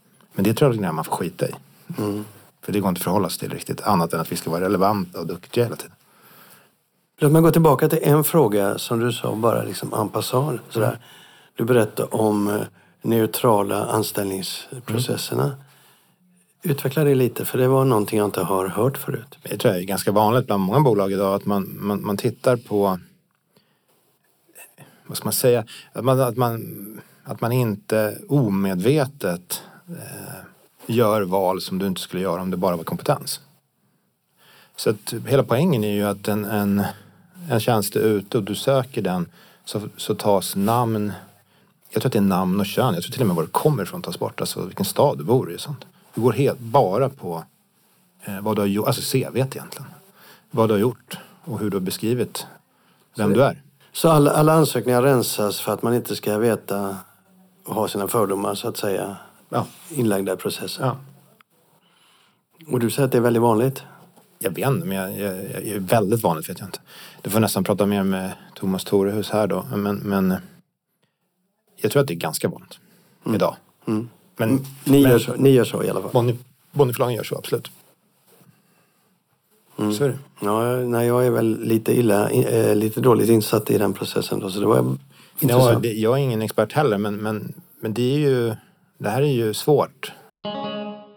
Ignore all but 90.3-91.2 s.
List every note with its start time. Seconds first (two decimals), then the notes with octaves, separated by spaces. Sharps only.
90.45 G#3
90.54 C#4
90.64 G#3